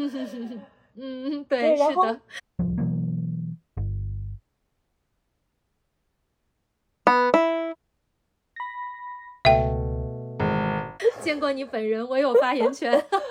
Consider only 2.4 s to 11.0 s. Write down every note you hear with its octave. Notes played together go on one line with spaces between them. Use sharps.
D1 C2 F3
B2 E3 F#3 A#3
G1
B3
E4
B5 A#6
C#2 B2 A3 E5 G5
G#1 E3 G#3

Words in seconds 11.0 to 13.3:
见过你本人，我有发言权。